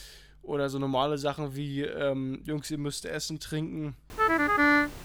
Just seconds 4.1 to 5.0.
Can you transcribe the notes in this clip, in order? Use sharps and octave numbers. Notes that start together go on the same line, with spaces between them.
A4
E4
D4
G#4
D4